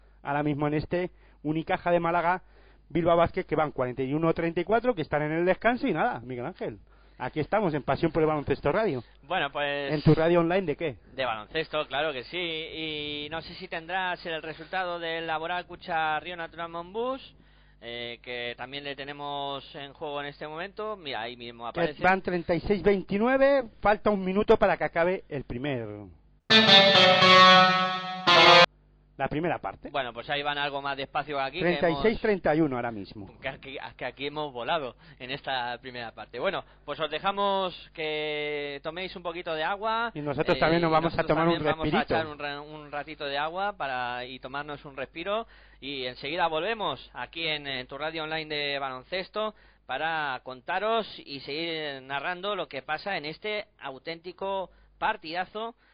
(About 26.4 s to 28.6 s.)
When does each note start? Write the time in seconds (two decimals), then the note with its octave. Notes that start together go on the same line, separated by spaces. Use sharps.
26.51 A3
26.69 G3
26.96 F#3
27.22 F#3
28.28 F3
28.37 E3
28.46 F3